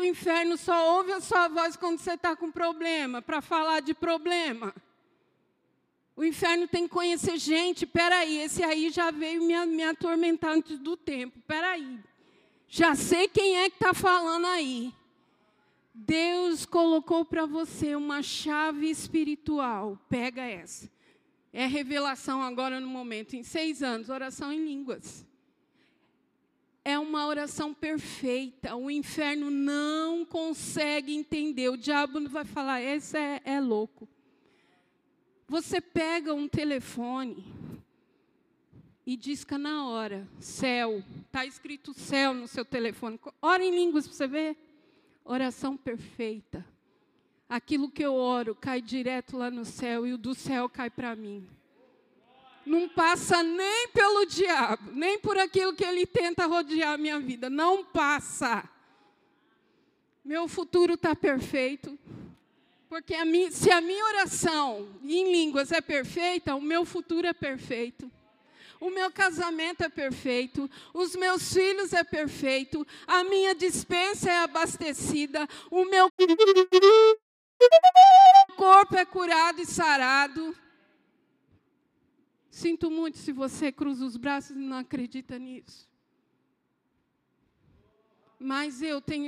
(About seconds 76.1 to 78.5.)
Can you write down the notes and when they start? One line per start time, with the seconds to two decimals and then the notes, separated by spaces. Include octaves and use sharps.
76.19 F#4
76.28 E4
76.38 A4
76.46 G4
76.55 F#4
76.72 F#4
76.81 G4
76.90 A4
77.61 B4
77.72 E5
77.83 F#5
77.95 F#5
78.03 G5
78.11 F#5
78.18 G5
78.26 F#5
78.33 G5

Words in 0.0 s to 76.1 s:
o inferno só ouve a sua voz quando você está com problema, para falar de problema? O inferno tem que conhecer gente, peraí, esse aí já veio me, me atormentar antes do tempo, peraí. Já sei quem é que está falando aí. Deus colocou para você uma chave espiritual. Pega essa. É revelação agora no momento. Em seis anos, oração em línguas. É uma oração perfeita. O inferno não consegue entender. O diabo vai falar: esse é, é louco. Você pega um telefone e disca na hora, céu. Está escrito céu no seu telefone. Ora em línguas para você ver. Oração perfeita. Aquilo que eu oro cai direto lá no céu e o do céu cai para mim. Não passa nem pelo diabo, nem por aquilo que ele tenta rodear a minha vida. Não passa. Meu futuro está perfeito. Porque a se a minha oração em línguas é perfeita, o meu futuro é perfeito o meu casamento é perfeito, os meus filhos é perfeito, a minha dispensa é abastecida, o meu